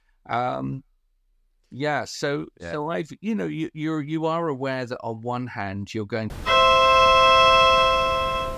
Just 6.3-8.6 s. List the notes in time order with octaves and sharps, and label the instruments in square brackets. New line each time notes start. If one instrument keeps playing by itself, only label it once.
[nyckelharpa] C5 E5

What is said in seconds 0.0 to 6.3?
Um, yeah, so Yeah. so I've you know you you're you are aware that on one hand you're going